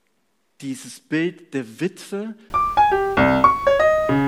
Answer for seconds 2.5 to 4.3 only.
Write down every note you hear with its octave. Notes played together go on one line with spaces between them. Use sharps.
D6
G#5
G4
C2
C#6
C#5
D#5
C#3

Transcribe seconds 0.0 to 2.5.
dieses Bild der Witwe